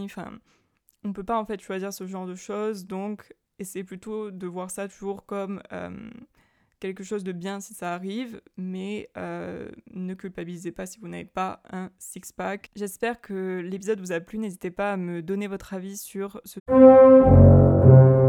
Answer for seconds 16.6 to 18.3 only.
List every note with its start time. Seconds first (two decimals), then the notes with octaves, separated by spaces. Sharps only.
16.71 C4
17.27 F#1
17.82 C3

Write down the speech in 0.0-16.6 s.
Enfin, on peut pas en fait choisir ce genre de choses, donc essayez plutôt de voir ça toujours comme quelque chose de bien si ça arrive, mais euh, ne culpabilisez pas si vous n'avez pas un six-pack. J'espère que l'épisode vous a plu, n'hésitez pas à me donner votre avis sur ce